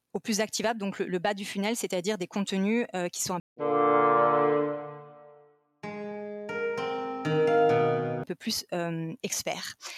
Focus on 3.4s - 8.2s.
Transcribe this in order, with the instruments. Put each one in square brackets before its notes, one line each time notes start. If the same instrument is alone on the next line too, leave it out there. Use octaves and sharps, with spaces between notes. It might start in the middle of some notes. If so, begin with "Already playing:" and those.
[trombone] A#2 [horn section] D3
[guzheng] G#3
A#4
C4
D#3
F5
B2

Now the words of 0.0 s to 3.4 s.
au plus activable, donc le, bas du funnel, c'est-à-dire des contenus euh, qui sont un